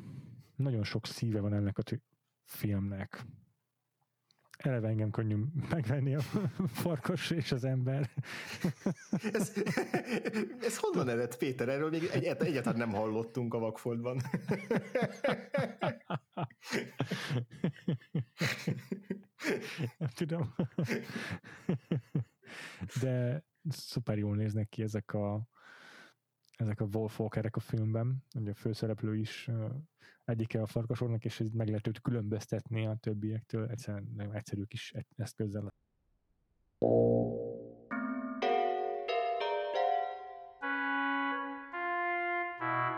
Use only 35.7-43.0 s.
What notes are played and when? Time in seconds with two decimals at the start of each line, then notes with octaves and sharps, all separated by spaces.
36.82 A#1
37.91 A3 B3 C4
38.42 F#4 G#4 A#4 C#5 F5 F#5
39.08 G4 A#4 B4 E5 F5
39.40 G#4 D5 A#5
39.74 G4 C5 F5 F#5
40.62 C#4 B4
41.73 F4
42.60 B2 E4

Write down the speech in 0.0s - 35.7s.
nagyon sok szíve van ennek a t- filmnek. Eleve engem könnyű megvenni a farkas és az ember. ez, ez honnan ered, Péter? Erről még egy, egyáltalán nem hallottunk a Vakfoldban. nem tudom. De szuper jól néznek ki ezek a ezek a Wolfwalkerek a filmben, ugye a főszereplő is egyike a farkasoknak, és meg lehet őt különböztetni a többiektől, egyszerűen egyszerű kis eszközzel a